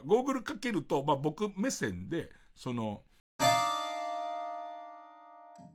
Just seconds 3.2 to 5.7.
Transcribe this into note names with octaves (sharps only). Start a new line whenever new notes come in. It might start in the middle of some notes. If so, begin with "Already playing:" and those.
D4 D#4 D5 F5 A5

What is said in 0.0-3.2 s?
ゴーグルかけると、まあ僕目線で、その、